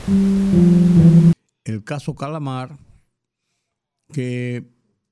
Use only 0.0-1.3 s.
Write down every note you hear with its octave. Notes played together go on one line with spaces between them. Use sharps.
G3
F3
E3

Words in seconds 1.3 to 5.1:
el caso Calamar, que